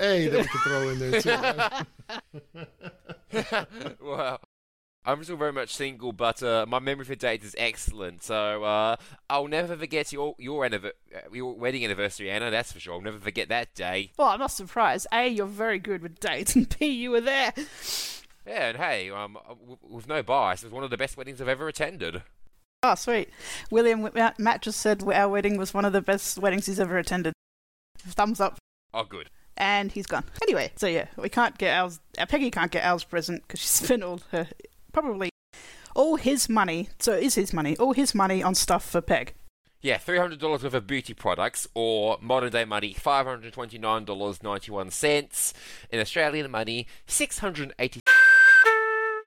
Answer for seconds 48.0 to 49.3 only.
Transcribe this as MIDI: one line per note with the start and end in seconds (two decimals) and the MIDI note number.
48.07 48.62 91
48.65 49.18 69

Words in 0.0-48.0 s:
A, that we can throw in there too. wow. I'm still very much single, but uh, my memory for dates is excellent. So uh, I'll never forget your your, anniver- uh, your wedding anniversary, Anna. That's for sure. I'll never forget that day. Well, I'm not surprised. A, you're very good with dates, and B, you were there. Yeah, and hey, um, with no bias, it was one of the best weddings I've ever attended. Oh, sweet. William, Matt Matt just said our wedding was one of the best weddings he's ever attended. Thumbs up. Oh, good. And he's gone. Anyway, so yeah, we can't get ours. Uh, Peggy can't get ours present because she spent all her, probably all his money. So it is his money. All his money on stuff for Peg. Yeah, three hundred dollars worth of beauty products, or modern day money, five hundred twenty nine dollars ninety one cents. In Australian money, six hundred eighty